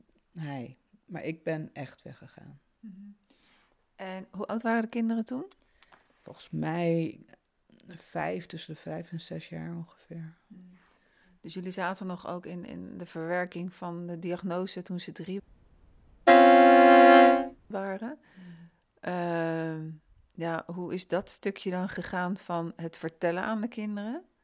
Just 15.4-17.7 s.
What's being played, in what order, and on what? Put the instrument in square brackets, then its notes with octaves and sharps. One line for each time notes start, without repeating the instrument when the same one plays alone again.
[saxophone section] C4 C#4 F4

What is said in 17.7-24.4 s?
waren. Uh, ja, hoe is dat stukje dan gegaan van het vertellen aan de kinderen,